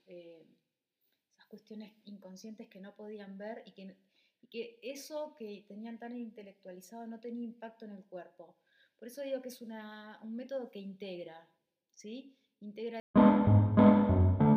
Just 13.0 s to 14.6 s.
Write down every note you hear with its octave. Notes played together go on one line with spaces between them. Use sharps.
G#3 B3 D4
G#2
G#3 B3 D4
F#2
D3 A3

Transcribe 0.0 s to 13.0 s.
eh, esas cuestiones inconscientes que no podían ver y que, que eso que tenían tan intelectualizado no tenía impacto en el cuerpo. Por eso digo que es un método que integra, ¿sí? Integra